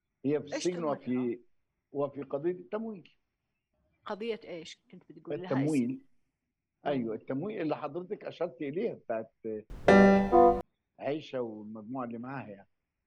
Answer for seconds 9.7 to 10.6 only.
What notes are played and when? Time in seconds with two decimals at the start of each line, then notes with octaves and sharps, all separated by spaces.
9.88 B2 G3
10.32 B3 F4